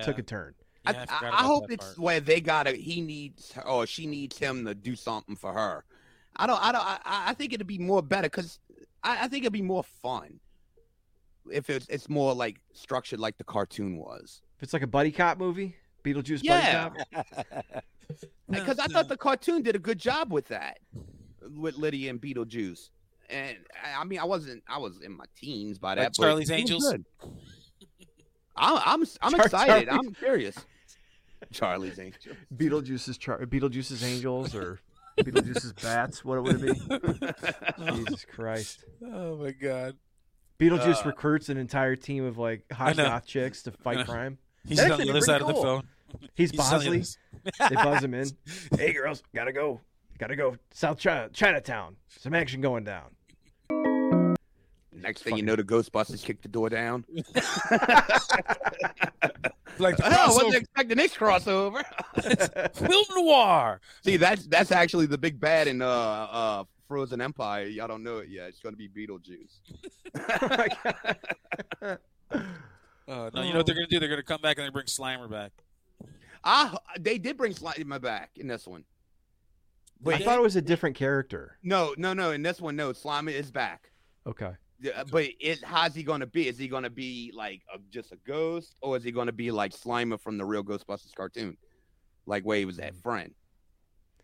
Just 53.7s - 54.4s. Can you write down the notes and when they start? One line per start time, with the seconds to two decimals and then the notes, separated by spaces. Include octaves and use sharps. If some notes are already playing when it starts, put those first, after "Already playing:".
Already playing: C4 D#4 D#5
53.84 C4 C5
54.11 F3 F4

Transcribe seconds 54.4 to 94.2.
Next thing you know, the Ghostbusters kick the door down. Like the Oh, I wasn't crossover, expecting this crossover. film noir. See, that's that's actually the big bad in uh uh Frozen Empire. Y'all don't know it yet. It's going to be Beetlejuice. Uh, no, you know what they're gonna do? They're gonna come back and they bring Slimer back. Ah, they did bring Slimer back in this one. I thought it was a different character. No, no, no. In this one, no. Slimer is back. Okay. Yeah, but it, how's he going to be? Is he going to be like a, just a ghost, or is he going to be like Slimer from the real Ghostbusters cartoon, like where he was that friend?